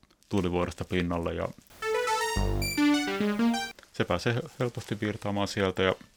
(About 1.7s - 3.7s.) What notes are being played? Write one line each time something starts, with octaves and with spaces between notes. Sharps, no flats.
A4
B4
A4
A#5
G1
D7
D4
F#5
G3
G#3
A#3
G5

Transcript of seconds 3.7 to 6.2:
se pääsee helposti virtaamaan sieltä ja